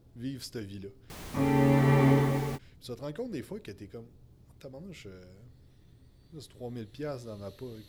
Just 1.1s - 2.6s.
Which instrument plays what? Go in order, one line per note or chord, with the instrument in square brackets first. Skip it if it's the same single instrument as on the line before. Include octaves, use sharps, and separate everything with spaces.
[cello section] D#2 C#3 G4 A4